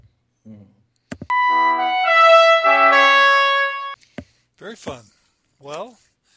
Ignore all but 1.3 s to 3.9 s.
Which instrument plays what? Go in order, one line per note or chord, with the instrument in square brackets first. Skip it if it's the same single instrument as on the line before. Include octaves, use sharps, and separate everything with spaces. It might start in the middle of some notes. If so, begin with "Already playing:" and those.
Already playing: [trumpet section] B5
B3 E4 G4
F#5
E5
C#4 G4 E5
C#5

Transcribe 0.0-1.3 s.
Mm.